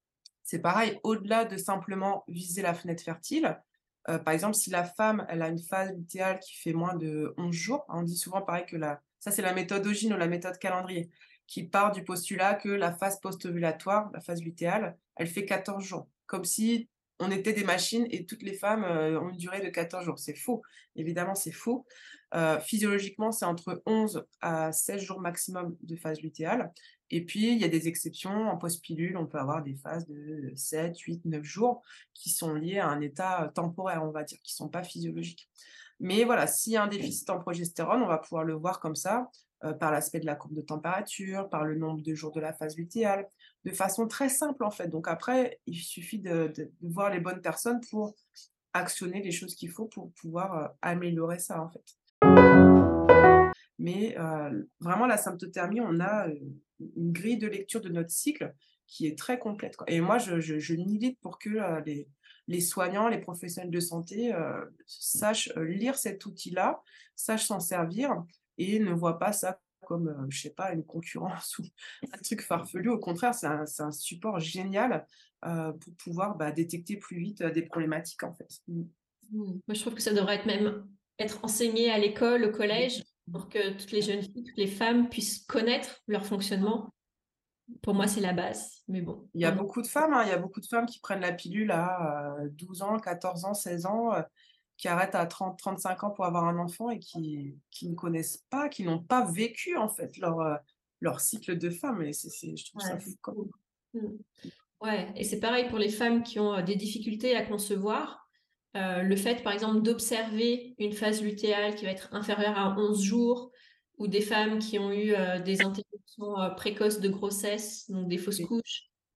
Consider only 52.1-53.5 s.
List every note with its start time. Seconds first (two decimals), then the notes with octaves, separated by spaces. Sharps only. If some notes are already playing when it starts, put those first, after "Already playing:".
52.22 F#2 C#3 F#3 G#4
52.37 B4
52.51 F#2 C#3 F#3
52.80 E2 E3
53.09 E2 E3 B4
53.24 F#4